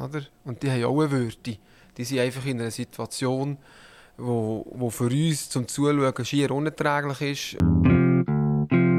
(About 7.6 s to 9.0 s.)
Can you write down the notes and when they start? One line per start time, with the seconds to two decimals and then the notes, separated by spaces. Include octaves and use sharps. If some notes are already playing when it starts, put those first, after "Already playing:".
Already playing: E2 G2
7.85 C3 F3
8.28 D2
8.72 C3 F3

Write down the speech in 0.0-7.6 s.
oder? Und die haben auch eine Würde. Die sind einfach in einer Situation, wo, wo für uns zum Zuschauen schier unerträglich ist.